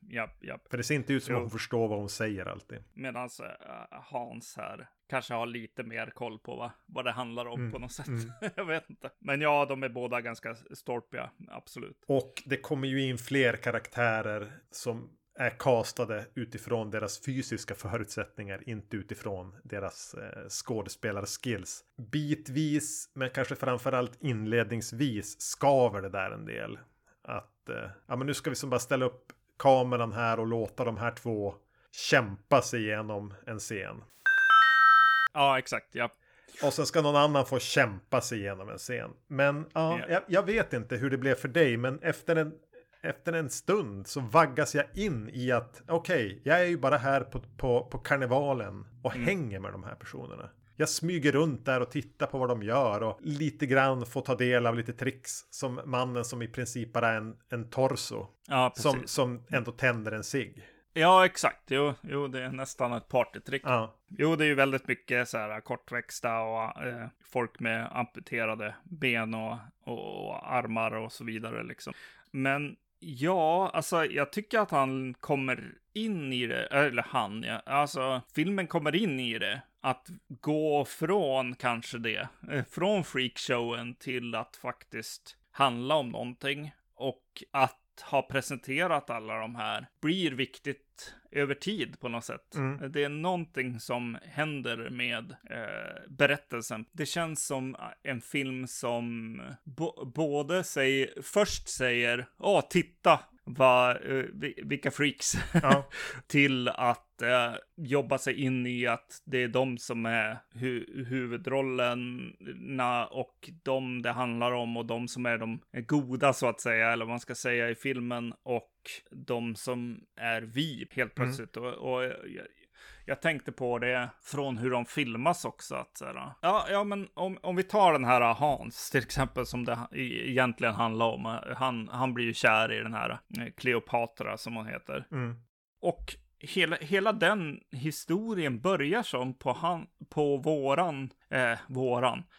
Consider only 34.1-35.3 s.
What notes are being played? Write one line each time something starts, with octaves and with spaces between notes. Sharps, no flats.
G6
G6
E6
A#6